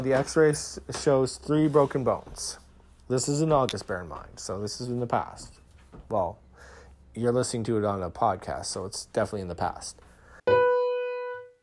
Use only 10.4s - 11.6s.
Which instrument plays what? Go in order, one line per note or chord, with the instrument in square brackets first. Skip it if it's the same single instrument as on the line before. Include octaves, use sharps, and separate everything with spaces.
[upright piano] B4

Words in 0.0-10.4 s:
The x ray shows three broken bones. This is in August, bear in mind. So this is in the past. Well, you're listening to it on a podcast, so it's definitely in the past.